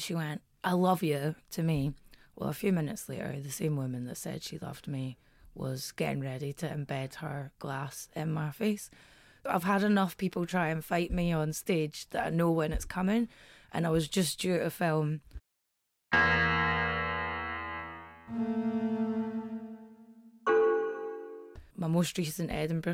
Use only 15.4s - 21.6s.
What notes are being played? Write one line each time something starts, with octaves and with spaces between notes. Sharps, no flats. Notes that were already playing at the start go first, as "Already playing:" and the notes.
E2 A#3
A3 A#3
D4 F4 G4 A4 C5 C#6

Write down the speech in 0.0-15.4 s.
she went, "I love you" to me. Well, a few minutes later, the same woman that said she loved me was getting ready to embed her glass in my face. I've had enough people try and fight me on stage that I know when it's coming, and I was just due to film.